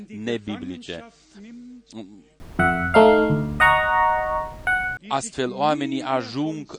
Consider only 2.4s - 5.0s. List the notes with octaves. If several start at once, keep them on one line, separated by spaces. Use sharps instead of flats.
F2 E5 F#5
A3 D#4 F5
D2
D#5 F#5 A#5 C#6
F#5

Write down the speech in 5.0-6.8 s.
nimmt, Astfel oamenii ajung